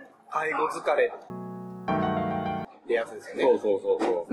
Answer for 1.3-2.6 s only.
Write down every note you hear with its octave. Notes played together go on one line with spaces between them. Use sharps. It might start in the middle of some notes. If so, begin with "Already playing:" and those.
Already playing: B2 F#3 A3 G#5
G2 D#3 F#3 A3 G5
G5
F#5
F5
G5
G5